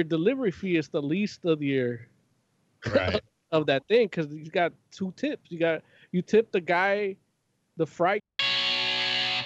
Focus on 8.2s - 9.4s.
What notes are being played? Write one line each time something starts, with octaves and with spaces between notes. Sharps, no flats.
B2 C#5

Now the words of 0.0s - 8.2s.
delivery fee is the least of your right. of that thing cuz you got two tips. You got you tip the guy the fry